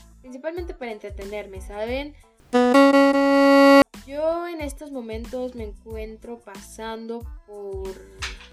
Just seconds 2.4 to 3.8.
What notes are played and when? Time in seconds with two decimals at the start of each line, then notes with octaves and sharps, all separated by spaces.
2.54 B3
2.74 C#4
2.93 C#4
3.13 C#4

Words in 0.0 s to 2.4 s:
principalmente para entretenerme, ¿saben?